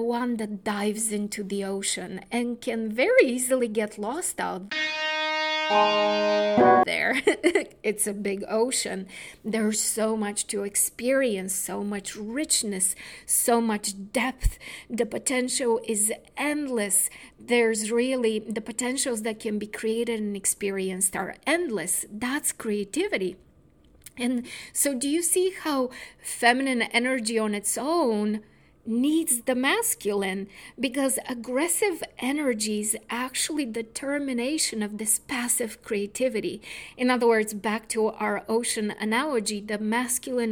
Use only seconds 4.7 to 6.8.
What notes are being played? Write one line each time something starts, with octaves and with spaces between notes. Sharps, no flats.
D#4
G#3 G#5 A5 C6
B3 F#4 D5 F#5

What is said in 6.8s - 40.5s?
there. It's a big ocean. There's so much to experience so much richness so much depth. The potential is endless. There's really the potentials that can be created and experienced are endless. That's creativity and so, do you see how feminine energy on its own needs the masculine because aggressive energy is actually the termination of this passive creativity. In other words, back to our ocean analogy, the masculine